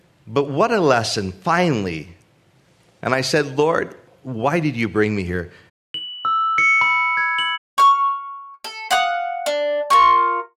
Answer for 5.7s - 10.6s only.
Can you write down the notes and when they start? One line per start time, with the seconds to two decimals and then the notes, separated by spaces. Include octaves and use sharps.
5.94 F#7
6.25 E6
6.58 C#7
6.81 B5
7.17 G#6
7.38 F#7
7.78 C#6 F6
8.64 A4
8.91 F5 F#5 D#6 F#6
9.46 D4
9.90 F4 A#4 C#6